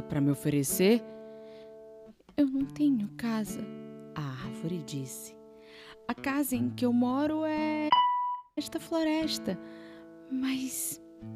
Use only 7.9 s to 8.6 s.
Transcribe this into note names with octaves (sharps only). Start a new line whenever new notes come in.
B5